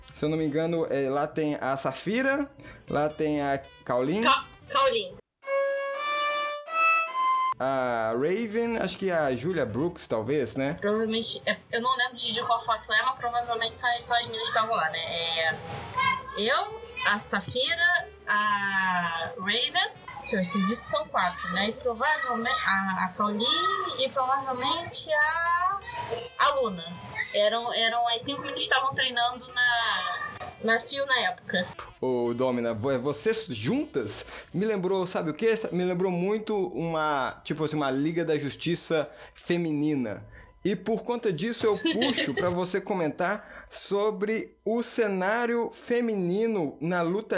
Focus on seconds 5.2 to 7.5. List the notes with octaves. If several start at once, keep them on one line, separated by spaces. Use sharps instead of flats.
C#5
D5
E5 E6
C6